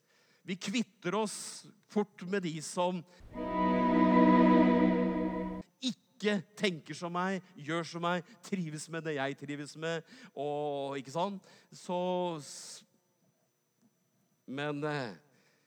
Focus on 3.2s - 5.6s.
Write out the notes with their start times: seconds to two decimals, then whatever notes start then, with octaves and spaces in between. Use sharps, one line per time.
3.34 F#3 B3 D#4 E4 B4